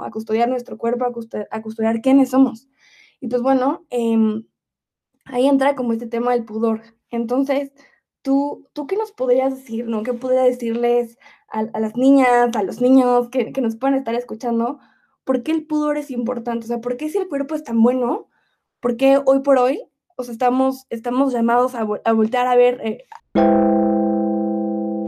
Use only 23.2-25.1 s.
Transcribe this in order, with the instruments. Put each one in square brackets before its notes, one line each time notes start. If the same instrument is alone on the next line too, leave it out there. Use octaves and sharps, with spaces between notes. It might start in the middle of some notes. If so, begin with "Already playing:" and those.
[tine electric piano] G#3 E4 B4 C5 E5 G5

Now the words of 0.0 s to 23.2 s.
A custodiar nuestro cuerpo, a, custodiar, quiénes somos. Y pues bueno, em, ahí entra como este tema del pudor. Entonces, ¿tú, tú qué nos podrías decir, ¿no? ¿Qué podría decirles a, las niñas, a los niños que, nos puedan estar escuchando? ¿Por qué el pudor es importante? O sea, ¿por qué si el cuerpo es tan bueno? ¿Por qué hoy por hoy o sea, estamos, estamos llamados a, voltear a ver eh,